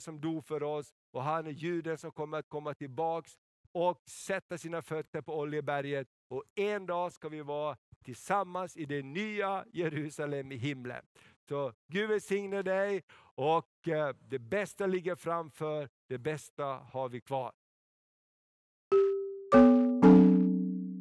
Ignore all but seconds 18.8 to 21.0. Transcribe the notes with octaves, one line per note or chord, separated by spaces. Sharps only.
G4
B3 A4 C#5 D6
F#3 C4 D4 A4 G#5